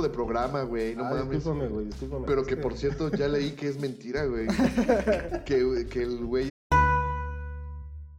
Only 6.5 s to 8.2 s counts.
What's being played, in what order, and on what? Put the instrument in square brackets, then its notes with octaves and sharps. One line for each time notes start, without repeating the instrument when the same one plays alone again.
[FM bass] D2 [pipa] B4